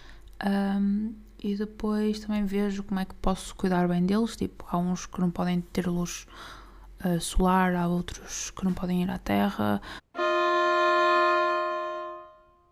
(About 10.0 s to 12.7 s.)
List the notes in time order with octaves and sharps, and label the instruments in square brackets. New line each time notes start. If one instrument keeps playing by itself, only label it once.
[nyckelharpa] F4 D#5